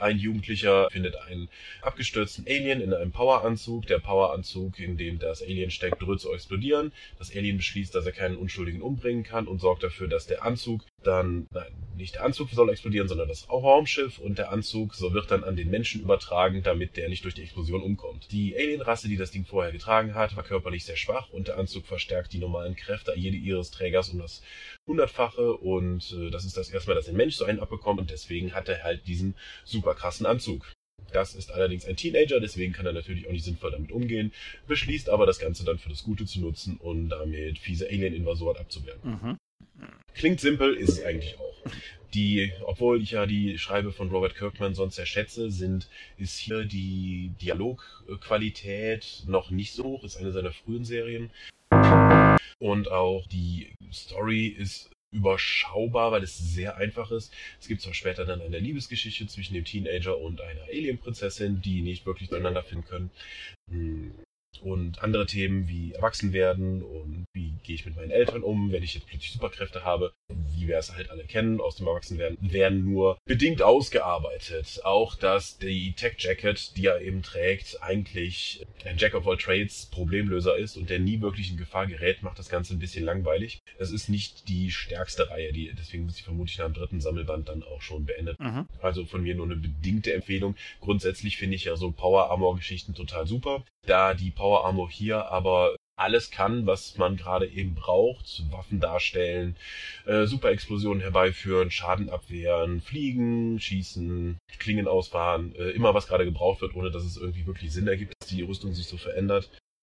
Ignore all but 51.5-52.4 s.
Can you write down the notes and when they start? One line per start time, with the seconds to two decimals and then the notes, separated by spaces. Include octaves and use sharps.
51.72 G#1
51.91 G#1
52.10 G#1